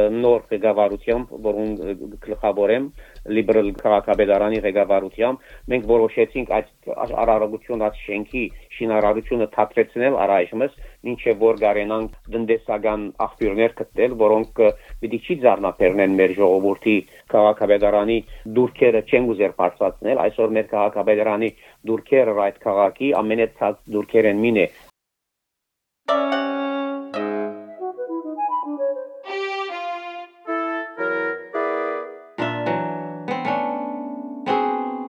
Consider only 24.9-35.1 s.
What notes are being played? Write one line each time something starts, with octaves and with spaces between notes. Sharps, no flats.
C#4 A#4 D5 E5
C3 G4 F#5
G#2 D#5 E5
E5
F#4
B4
E4
D#4
G#5
B5
D4
C#5
C5
G4
F4
E4 A4
E2 F#3 E4 A#4
B3 E4 G#4 A#4 B4 D5
A#2 D4 F4 E5
E3 F#3
B3 C4
A3 C#4 D4
B3 C4 F#4 G#4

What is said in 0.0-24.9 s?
նոր ղեկավարությամբ որուն գլխավորեմ լիբերալ քաղաքապետարանի ղեկավարությամբ մենք որոշեցինք այդ արարողություն այդ շենքի շինարարությունը թաքցնել առայժմս ինչեւ որ գարենանք դնդեսական աղբյուրներ գտնել որոնք պիտի չի զառնապերնեն մեր ժողովրդի քաղաքապետարանի դուրքերը չեն ուզեր բարձրացնել այսօր մեր քաղաքապետարանի դուրքերը այդ քաղաքի ամենեցած դուրքերեն մինե